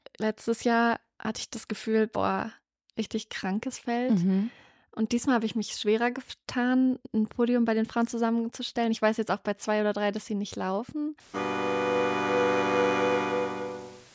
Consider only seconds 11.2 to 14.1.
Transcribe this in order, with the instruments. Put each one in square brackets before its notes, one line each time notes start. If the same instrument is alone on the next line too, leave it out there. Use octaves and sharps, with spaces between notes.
[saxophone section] G2 B2 A#3 B4 D5